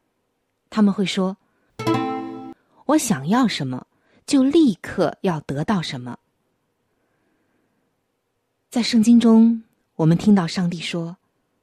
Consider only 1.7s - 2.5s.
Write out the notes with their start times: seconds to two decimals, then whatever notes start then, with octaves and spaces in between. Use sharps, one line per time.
1.79 A4
1.87 E4
1.94 C4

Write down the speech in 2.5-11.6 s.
：“我想要什么，就立刻要得到什么。”在圣经中，我们听到上帝说